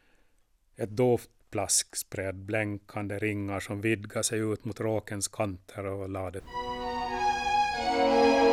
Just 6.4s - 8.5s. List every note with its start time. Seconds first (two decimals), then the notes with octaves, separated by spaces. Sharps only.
6.50 B3 F#4 B5
6.83 A#5
7.15 G#5
7.79 A#3 C#4 E4 F#5
8.11 G#5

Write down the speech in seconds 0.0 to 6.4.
Ett dovt plask spred blänkande ringar som vidgade sig ut mot råkens kanter och lade